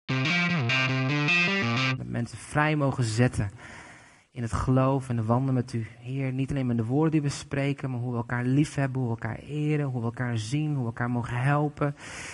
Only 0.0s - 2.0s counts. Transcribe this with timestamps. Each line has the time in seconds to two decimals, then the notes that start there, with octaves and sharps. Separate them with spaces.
0.10 C3
0.25 D#3
0.30 F3
0.50 F3
0.61 A#2
0.69 C3
0.89 C3
1.09 D3
1.28 F3
1.48 G3
1.62 A#2
1.77 C3